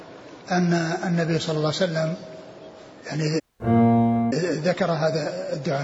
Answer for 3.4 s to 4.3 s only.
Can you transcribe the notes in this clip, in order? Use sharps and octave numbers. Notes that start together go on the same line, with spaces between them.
A#2 A#3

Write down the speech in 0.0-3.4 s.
أن النبي صلى الله عليه وسلم يعني